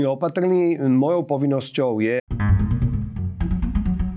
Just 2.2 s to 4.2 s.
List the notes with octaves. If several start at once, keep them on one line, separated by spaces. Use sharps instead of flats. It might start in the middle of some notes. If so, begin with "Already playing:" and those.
A#2
G#2
F#2
G#2
A#2
A#2
G#2
F#2
E3
F#3
A#3
G#3
F#3
F#3